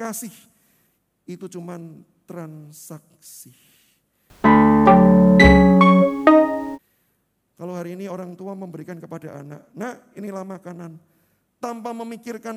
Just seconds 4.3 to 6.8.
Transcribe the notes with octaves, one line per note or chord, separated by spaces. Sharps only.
D2 B5
F#3 G4
C#2 C#4 G#4 B6
C#6
D#4 D#5 A#5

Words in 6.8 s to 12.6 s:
Kalau hari ini orang tua memberikan kepada anak, nah inilah makanan. Tanpa memikirkan